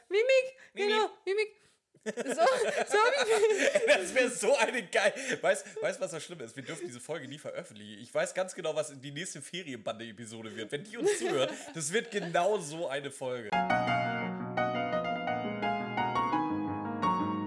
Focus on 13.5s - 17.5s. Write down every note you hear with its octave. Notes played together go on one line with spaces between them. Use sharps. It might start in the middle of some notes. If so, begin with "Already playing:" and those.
F#3 F5 G#5
B2 D#5 F#5
B2 F5
A#3
F#3
B2
B2 D#5 F#5
B3 F5
F3 D#5
F5
B3
F5
A#2 D#5 F#5
G#3
G#3 F5 G#5
B2
B2 F#5 A#5
B3 A#5 C#6
D#3 G#5 B5
G#2
G#2
A#3
F#3 A#5 C#6
G#2